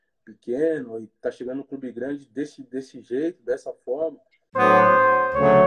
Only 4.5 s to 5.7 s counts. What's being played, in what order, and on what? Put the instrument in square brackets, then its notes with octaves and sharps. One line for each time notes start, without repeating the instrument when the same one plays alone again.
[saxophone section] A2 F#3 B3 D4 [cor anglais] C5
[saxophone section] D2 C#3 F#3 A3 [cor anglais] C#5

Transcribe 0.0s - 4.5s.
pequeno e tá chegando no clube grande desse, desse jeito, dessa forma.